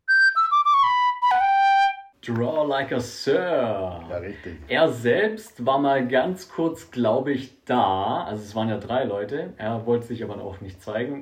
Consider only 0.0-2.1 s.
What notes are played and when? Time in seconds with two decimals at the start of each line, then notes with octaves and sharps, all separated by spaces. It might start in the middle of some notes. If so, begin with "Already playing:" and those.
0.09 G6
0.36 E6
0.51 D6
0.65 D6
0.74 C#6
0.83 B5
1.22 B5
1.31 F#5
1.41 G5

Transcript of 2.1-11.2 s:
Draw like a Sir. Ja, richtig. Er selbst war mal ganz kurz, glaube ich, da. Also es waren ja drei Leute. Er wollte sich aber auch nicht zeigen.